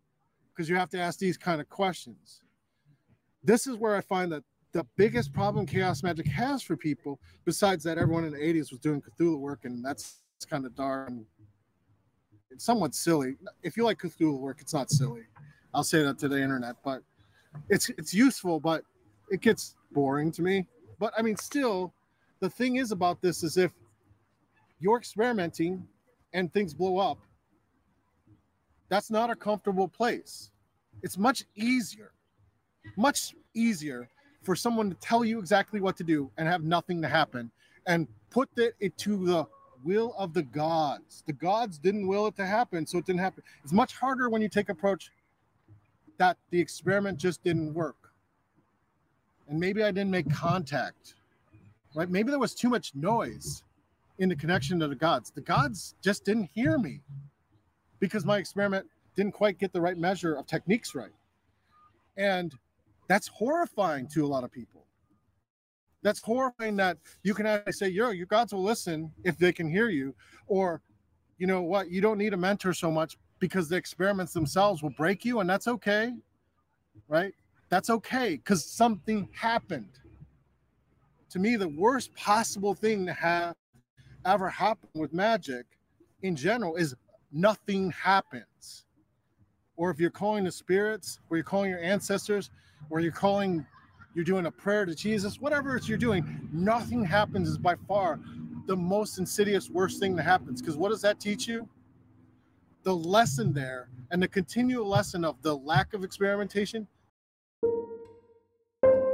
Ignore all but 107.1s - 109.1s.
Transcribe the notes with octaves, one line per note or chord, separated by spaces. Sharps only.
A#4
C5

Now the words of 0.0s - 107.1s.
because you have to ask these kind of questions. This is where I find that the biggest problem chaos magic has for people, besides that everyone in the 80s was doing Cthulhu work, and that's kind of dark and it's somewhat silly. If you like Cthulhu work, it's not silly. I'll say that to the internet, but it's it's useful, but it gets boring to me. But I mean, still, the thing is about this is if you're experimenting and things blow up, that's not a comfortable place. It's much easier, much easier for someone to tell you exactly what to do and have nothing to happen and put it to the will of the gods. The gods didn't will it to happen, so it didn't happen. It's much harder when you take approach that the experiment just didn't work. And maybe I didn't make contact. Right? Maybe there was too much noise in the connection to the gods. The gods just didn't hear me because my experiment didn't quite get the right measure of techniques right. And that's horrifying to a lot of people. That's horrifying that you can actually say, yo, your gods will listen if they can hear you. Or, you know what, you don't need a mentor so much because the experiments themselves will break you, and that's okay. Right? That's okay because something happened. To me, the worst possible thing to have ever happen with magic in general is nothing happens. Or if you're calling the spirits, or you're calling your ancestors, or you're calling, you're doing a prayer to Jesus, whatever it's you're doing, nothing happens is by far the most insidious, worst thing that happens. Because what does that teach you? The lesson there and the continual lesson of the lack of experimentation